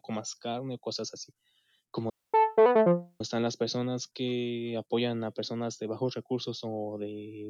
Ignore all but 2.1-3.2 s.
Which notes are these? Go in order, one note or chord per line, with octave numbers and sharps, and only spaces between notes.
A4
A3
B3
A3
F3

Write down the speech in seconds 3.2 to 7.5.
están las personas que apoyan a personas de bajos recursos o de